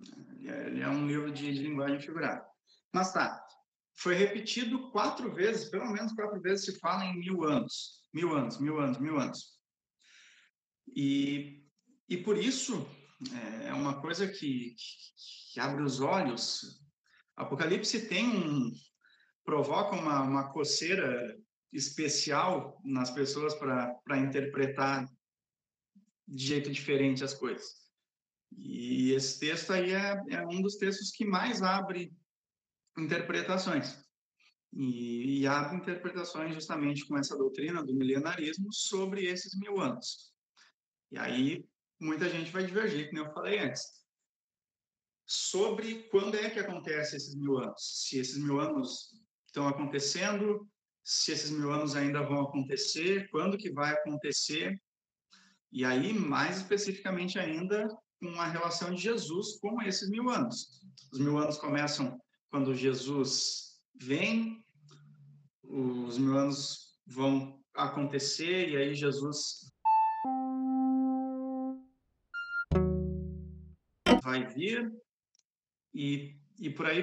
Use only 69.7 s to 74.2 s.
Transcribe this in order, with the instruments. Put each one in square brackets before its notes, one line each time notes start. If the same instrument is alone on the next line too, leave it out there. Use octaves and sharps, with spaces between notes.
[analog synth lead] A5
C4
F6
[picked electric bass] D#2 F#3
[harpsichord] B3 D#4 F4